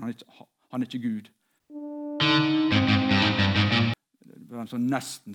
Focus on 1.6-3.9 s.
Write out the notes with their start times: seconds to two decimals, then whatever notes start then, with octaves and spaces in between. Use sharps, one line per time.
1.71 D4
2.21 D3 D#4
2.71 G#2 C4
2.88 G#2
3.11 G2
3.22 G#2
3.39 G2
3.56 G#2
3.72 A#2